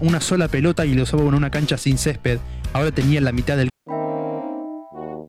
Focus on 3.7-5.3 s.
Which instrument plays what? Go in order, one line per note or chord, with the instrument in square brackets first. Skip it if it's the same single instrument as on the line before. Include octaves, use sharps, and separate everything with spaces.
[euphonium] D#3 [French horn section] A#3 C4 C#4 [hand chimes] E5 G5 B5
[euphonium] D#4
[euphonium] D#2 [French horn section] F#4